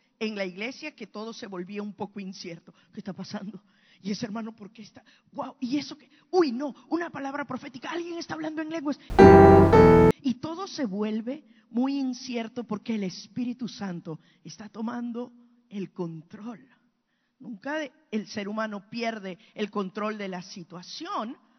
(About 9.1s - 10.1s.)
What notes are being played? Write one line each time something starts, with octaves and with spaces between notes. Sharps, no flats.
F#1 F#2 E3 G3 G4
E2 B2 F#3 A4